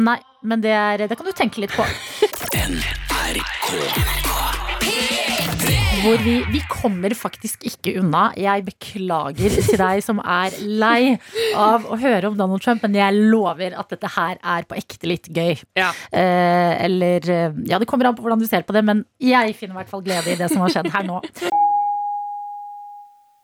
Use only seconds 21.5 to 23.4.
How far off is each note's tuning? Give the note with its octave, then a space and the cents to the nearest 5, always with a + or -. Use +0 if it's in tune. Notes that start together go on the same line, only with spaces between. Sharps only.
G#5 -20